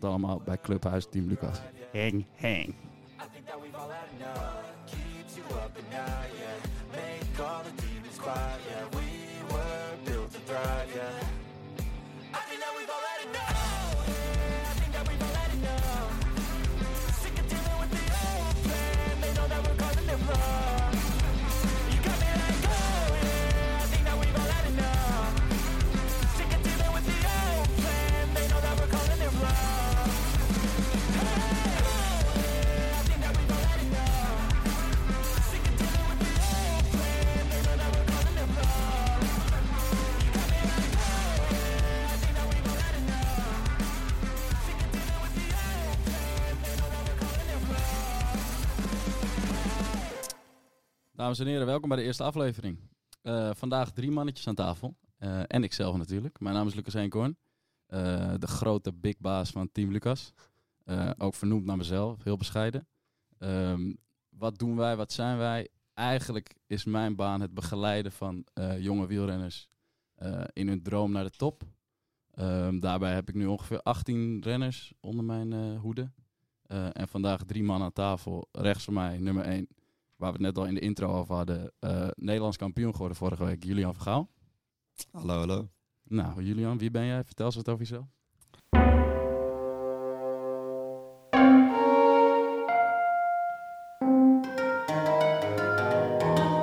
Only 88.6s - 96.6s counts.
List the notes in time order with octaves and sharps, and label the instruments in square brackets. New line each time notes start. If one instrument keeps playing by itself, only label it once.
[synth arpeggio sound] D2 B3 [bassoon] C3
[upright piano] C4 [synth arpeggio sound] C#5 F5
[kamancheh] C#4 A#4
[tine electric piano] F5
C4
[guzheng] C5
A#4
D#3
E4
F#5
G#2
F4
B2
D#3
E2
D#4